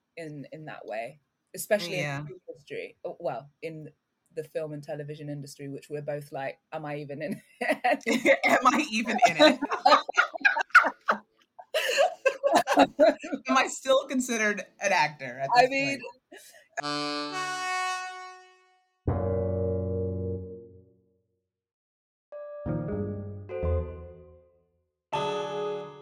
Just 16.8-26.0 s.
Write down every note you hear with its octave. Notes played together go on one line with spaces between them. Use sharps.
D3
F#4
F#2 A#2
D5
A#2 D#3 F3
G2 G#3
F#4 A4 C5
E2 D#5 C6
D3 F#3 G#4 A5